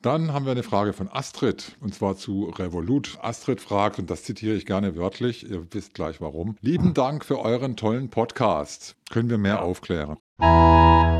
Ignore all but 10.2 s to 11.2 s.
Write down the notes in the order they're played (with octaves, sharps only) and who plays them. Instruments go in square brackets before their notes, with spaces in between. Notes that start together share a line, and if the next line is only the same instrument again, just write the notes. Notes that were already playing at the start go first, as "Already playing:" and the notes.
[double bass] E2 [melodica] E4 G#5 A#5